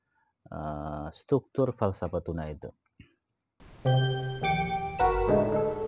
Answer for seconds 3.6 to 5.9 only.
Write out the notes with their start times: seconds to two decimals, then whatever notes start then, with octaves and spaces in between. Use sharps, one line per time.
3.85 C3 G4 G6
4.42 A#1 D#2 G4 G5 D6 C#7
4.99 G1 F#4 A#4 B4 B6 E7
5.27 A2 D3 G#3 A3 D4 D#4
5.52 G#3 A4